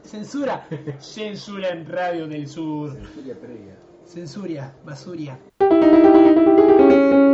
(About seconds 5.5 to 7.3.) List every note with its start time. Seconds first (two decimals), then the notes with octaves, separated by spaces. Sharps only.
5.60 G4
5.71 E4
5.82 D#4
5.93 E4
6.04 G4
6.14 E4
6.25 D#4
6.36 E4
6.46 G4
6.58 G#4
6.68 G4
6.79 C#4
6.90 C#4
7.12 C#4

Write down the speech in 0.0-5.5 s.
Censura. Censura en Radio del Sur. Historia previa. Censuria, basuria.